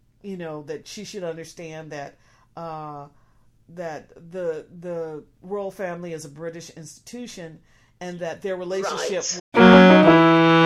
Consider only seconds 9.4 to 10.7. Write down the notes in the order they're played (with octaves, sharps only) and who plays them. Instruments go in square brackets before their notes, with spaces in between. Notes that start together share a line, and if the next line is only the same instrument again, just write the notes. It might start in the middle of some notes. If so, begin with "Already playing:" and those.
[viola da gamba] F#3 [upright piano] A#3
[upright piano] C#4
D#4
[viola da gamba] E3 [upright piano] E4